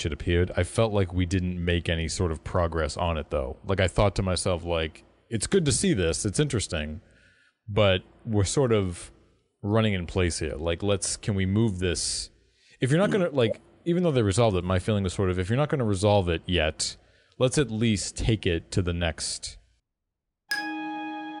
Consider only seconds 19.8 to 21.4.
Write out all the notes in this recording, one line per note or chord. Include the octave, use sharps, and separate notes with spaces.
D#4 G#5 G#6